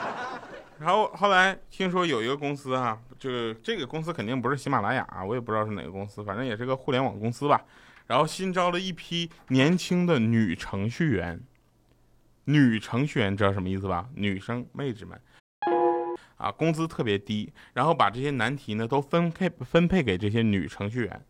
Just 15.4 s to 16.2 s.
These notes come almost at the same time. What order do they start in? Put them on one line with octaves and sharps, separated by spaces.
G#5 F4 B4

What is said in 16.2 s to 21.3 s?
啊，工资特别低，然后把这些难题呢都分配分配给这些女程序员，